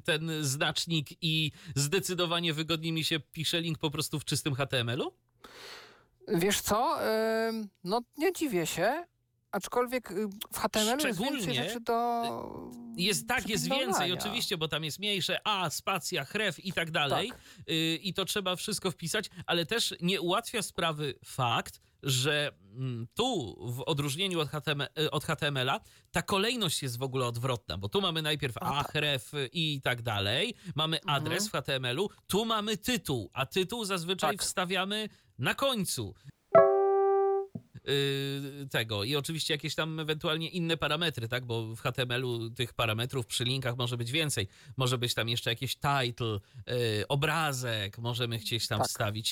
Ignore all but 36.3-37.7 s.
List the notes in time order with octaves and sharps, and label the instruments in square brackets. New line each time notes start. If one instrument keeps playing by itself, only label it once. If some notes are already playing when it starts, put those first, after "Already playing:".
[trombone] G4 [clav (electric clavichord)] C#5 E5